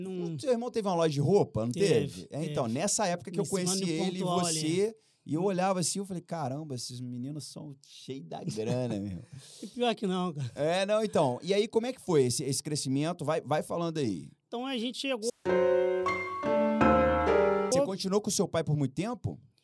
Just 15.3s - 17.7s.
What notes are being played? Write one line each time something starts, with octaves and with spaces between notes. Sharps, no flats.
F#3 C5
C#6 C7
A3 D4
D#2 C5 E6 D#7
G3 G#4 A#4 D5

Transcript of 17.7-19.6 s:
Você continuou com seu pai por muito tempo?